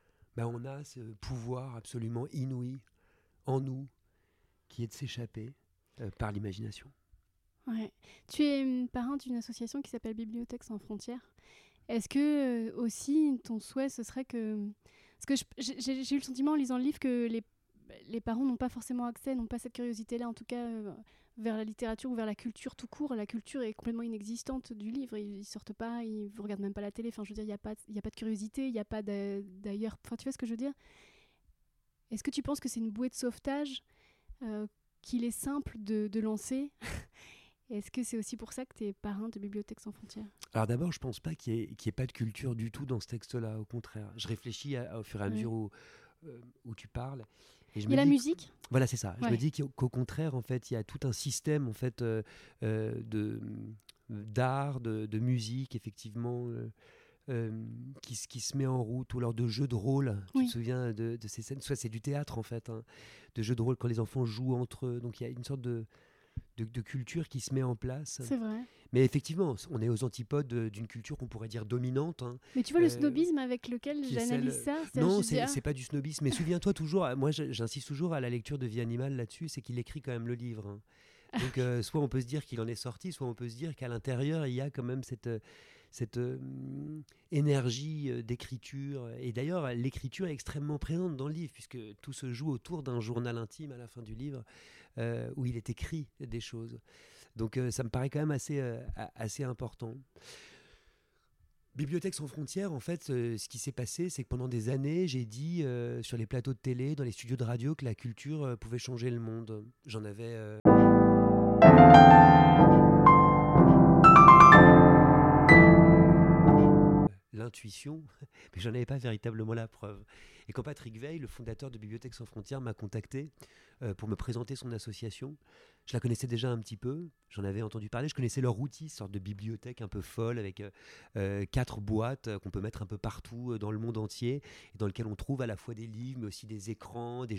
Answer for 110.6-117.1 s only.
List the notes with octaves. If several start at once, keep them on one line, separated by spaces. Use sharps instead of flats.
A1 A2 G3 B3
E2 D3 F3 C4 E5
F5
F5
G5
A5
A1 G2 D3 F3 B3
C6
G1 F2 C3 E3 G3
E6
D6
C6
D6
F1 F2 D3 F3 C4 A6
G1 F2 E3 A3 E4 B6
A1 G2 D3 F3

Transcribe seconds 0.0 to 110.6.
Ben, on a ce pouvoir absolument inouï en nous qui est de s'échapper euh, par l'imagination. Ouais. Tu es parrain d'une association qui s'appelle Bibliothèques sans frontières. Est-ce que euh, aussi ton souhait ce serait que parce que j'ai eu le sentiment en lisant le livre que les les parents n'ont pas forcément accès, n'ont pas cette curiosité-là, en tout cas, euh, vers la littérature ou vers la culture tout court. La culture est complètement inexistante du livre. Ils, ne sortent pas, ils ne regardent même pas la télé. Enfin, je veux dire, il n'y a, pas, a pas de curiosité, il n'y a pas d'ailleurs. Enfin, tu vois ce que je veux dire? Est-ce que tu penses que c'est une bouée de sauvetage euh, qu'il est simple de, de lancer? Est-ce que c'est aussi pour ça que tu es parrain de Bibliothèques sans frontières? Alors d'abord, je pense pas qu'il n'y ait, ait, pas de culture du tout dans ce texte-là, au contraire. Je réfléchis au fur et à mesure où, où tu parles. Et, je la musique Voilà, c'est ça. Je me dis qu'au contraire, en fait, il y a tout un système en fait, euh, euh, de d'art, de, de, musique, effectivement, qui, qui, se met en route, ou lors de jeux de rôle. Tu te souviens de, de, ces scènes? Soit c'est du théâtre, en fait, hein, de jeux de rôle quand les enfants jouent entre eux. Donc il y a une sorte de, de, culture qui se met en place. C'est vrai. Mais effectivement, on est aux antipodes d'une culture qu'on pourrait dire dominante. Hein. Mais tu vois le euh, snobisme avec lequel j'analyse ça Non, c'est pas du snobisme. Mais souviens-toi toujours, moi j'insiste toujours à la lecture de Vie animale là-dessus, c'est qu'il écrit quand même le livre. Hein. Donc euh, soit on peut se dire qu'il en est sorti, soit on peut se dire qu'à l'intérieur il y a quand même cette cette euh, énergie euh, d'écriture. Et d'ailleurs, l'écriture est extrêmement présente dans le livre, puisque tout se joue autour d'un journal intime à la fin du livre, euh, où il est écrit des choses. Donc ça me paraît quand même assez, assez important. Bibliothèque sans frontières, en fait, ce qui s'est passé, c'est que pendant des années, j'ai dit sur les plateaux de télé, dans les studios de radio, que la culture pouvait changer le monde. J'en avais